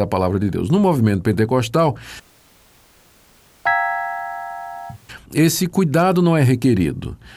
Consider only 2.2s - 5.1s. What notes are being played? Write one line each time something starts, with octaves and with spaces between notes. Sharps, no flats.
F5 G5 A#5 E6 G#6 B6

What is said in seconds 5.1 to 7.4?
esse cuidado não é requerido.